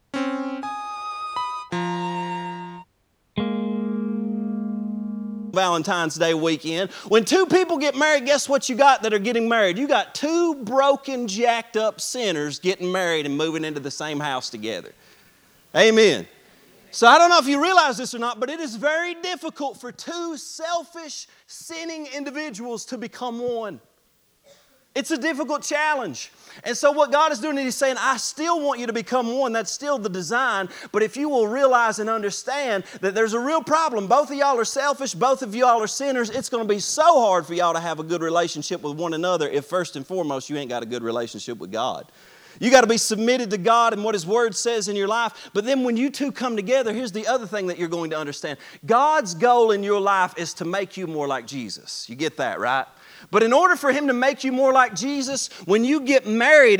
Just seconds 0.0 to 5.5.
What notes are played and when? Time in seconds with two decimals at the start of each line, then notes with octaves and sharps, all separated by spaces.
0.14 C4 C#4
0.63 G#5 D#6
1.36 B5
1.72 F3 A#5
3.38 G#3 A#3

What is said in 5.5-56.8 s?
Valentine's Day weekend, when two people get married, guess what you got that are getting married? You got two broken, jacked up sinners getting married and moving into the same house together. Amen. So I don't know if you realize this or not, but it is very difficult for two selfish, sinning individuals to become one. It's a difficult challenge. And so, what God is doing is He's saying, I still want you to become one. That's still the design. But if you will realize and understand that there's a real problem, both of y'all are selfish, both of y'all are sinners, it's going to be so hard for y'all to have a good relationship with one another if, first and foremost, you ain't got a good relationship with God. You got to be submitted to God and what His Word says in your life. But then when you two come together, here's the other thing that you're going to understand God's goal in your life is to make you more like Jesus. You get that, right? But in order for Him to make you more like Jesus, when you get married,